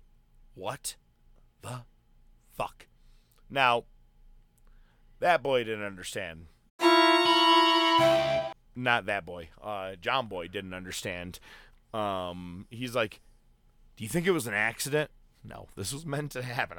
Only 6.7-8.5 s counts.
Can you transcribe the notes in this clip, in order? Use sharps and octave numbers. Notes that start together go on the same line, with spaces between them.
E4 F4 A#5 C#6
E4 B5
C#2 E5 G5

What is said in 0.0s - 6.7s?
What the fuck? Now, that boy didn't understand.